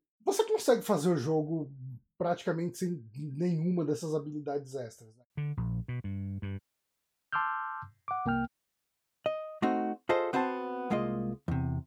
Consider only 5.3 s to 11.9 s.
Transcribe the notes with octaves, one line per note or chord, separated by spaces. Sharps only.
D3
A#1
B2
G2
G2
A5 C6 D6 E6 F6 G6
F#5 D6
C2 A#3 G5 F6
D#5
A3 C4 D#4 F#4
F4 G#4 A4 C5 D#5
B3 C4 F#4 C5 F5 A5
C2 G#3 A#3 F4 D#5
E2 C3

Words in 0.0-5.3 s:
você consegue fazer o jogo praticamente sem nenhuma dessas habilidades extras. Né?